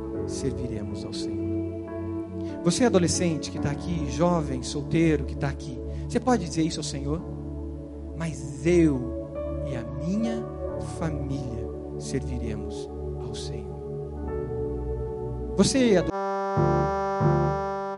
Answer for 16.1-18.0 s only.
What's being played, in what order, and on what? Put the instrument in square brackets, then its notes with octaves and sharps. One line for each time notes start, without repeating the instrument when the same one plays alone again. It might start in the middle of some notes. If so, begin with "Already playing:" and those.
Already playing: [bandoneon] G3
[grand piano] D2 D3 F3
D2 D3 F3